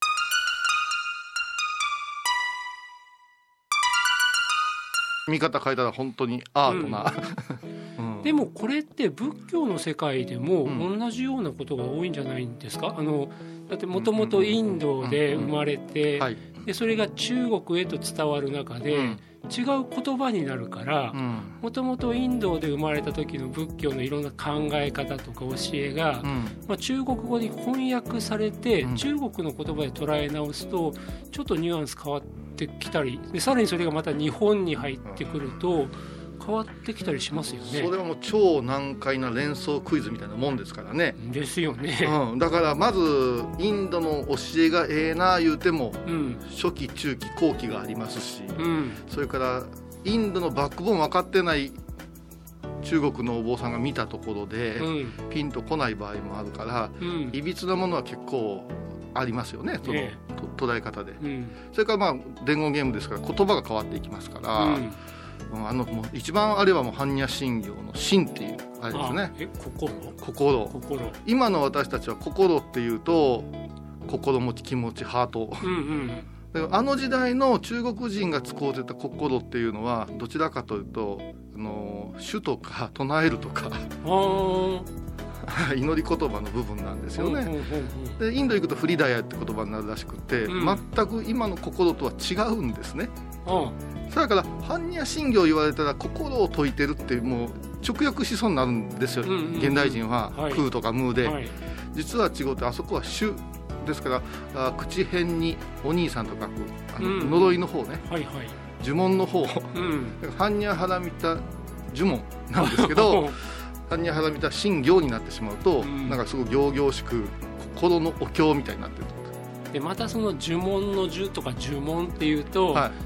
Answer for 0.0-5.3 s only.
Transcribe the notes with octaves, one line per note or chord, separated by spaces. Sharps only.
D#6
F6
F#6
F6
F6
D#6
F6
F6
D#6
D6
B5
D6
B5
F6
F#6
F#6
F6
D#6
F6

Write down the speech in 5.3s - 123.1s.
見方変えたら本当にアートな、うんでもこれって仏教の世界でもうん。同じようなことが多いんじゃないんですか、あのだってもともとインドで生まれて、はい。でそれが中国へと伝わる中で、うん。違う言葉になるからうん。もともとインドで生まれた時の仏教のいろんな考え方とか教えが、うん。まあ、中国語に翻訳されて、うん。中国の言葉で捉え直すとちょっとニュアンス変わってきたりでさらにそれがまた日本に入ってくると変わってきたりしますよそれね。はもう超難解な連想クイズみたいなもんですからね、ですよね。うん、だからまずインドの教えがええな言うてもうん。初期中期後期がありますしうん。それからインドのバックボーン分かってない中国のお坊さんが見たところで、うん。ピンとこない場合もあるからうん。いびつなものは結構ありますよねその、捉え方で。うん。それからまあ伝言ゲームですから言葉が変わっていきますから、あのもう一番あれはもう般若心経の「心」っていうあれですあねえ心？心。心。今の私たちは心っていうと心持ち気持ちハート。うんうん。あの時代の中国人が使うてた心っていうのはどちらかというとあの主とか唱えるとか祈り言葉の部分なんですよね。でインド行くとフリダヤって言葉になるらしくて、うん。全く今の心とは違うんですね。あそれから般若心経言われたら心を説いてるってもう直訳しそうになるんですよ、うんうんうん。現代人は、はい。空とか無で、はい。実は違うってあそこは主ですからあ口辺にお兄さんと書くあの、うん。呪いの方ね。はいはい。呪文の方。うん。般若ハラミタ呪文なんですけど般若ハラミタ心経になってしまうと、うん。なんかすごい仰々しく心のお経みたいになってるでまたその呪文の呪とか呪文っていうと、はい。